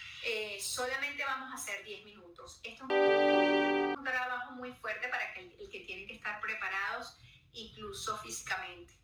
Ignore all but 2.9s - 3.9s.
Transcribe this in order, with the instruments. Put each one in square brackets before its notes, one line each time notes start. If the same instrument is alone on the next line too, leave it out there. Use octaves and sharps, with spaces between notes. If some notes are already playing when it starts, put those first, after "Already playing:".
Already playing: [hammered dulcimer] B3 D4 [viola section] G4
[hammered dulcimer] D3
F#3
B3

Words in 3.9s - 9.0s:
un trabajo muy fuerte para el, el que tienen que estar preparados incluso físicamente.